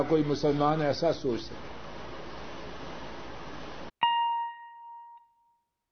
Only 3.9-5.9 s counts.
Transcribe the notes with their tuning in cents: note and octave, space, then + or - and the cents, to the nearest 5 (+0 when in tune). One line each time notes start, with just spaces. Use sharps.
A#5 +10